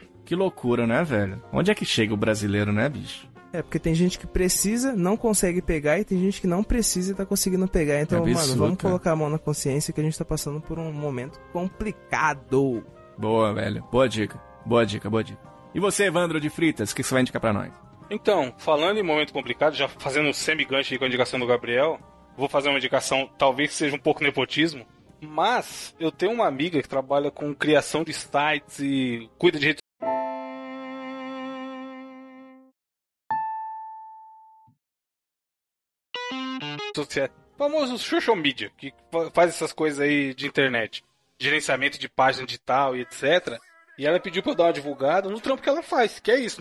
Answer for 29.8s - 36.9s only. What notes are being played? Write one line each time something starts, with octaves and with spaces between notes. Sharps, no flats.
C4 E5 A5
A5
B4
C4
D3
G#4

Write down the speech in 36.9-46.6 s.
sociais. Famoso social media, que fa- faz essas coisas aí de internet. Gerenciamento de página digital e etc. E ela pediu pra eu dar uma divulgada no trampo que ela faz, que é isso.